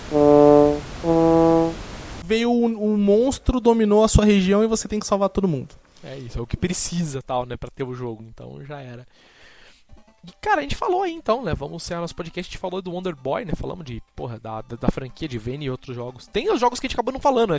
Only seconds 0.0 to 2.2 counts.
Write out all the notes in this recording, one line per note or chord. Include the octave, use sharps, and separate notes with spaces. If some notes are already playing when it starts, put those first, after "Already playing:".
D3
E3